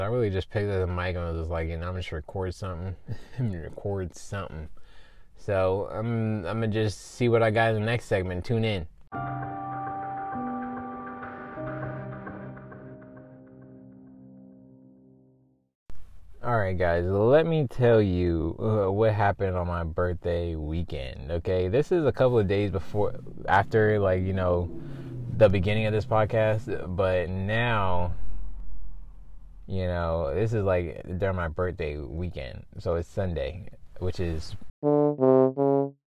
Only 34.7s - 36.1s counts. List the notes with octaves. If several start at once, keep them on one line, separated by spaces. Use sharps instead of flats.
D3
C3
C#3